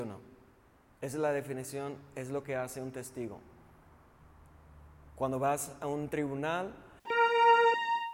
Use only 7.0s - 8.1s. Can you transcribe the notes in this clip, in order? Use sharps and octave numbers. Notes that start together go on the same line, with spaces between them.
A#4 A#5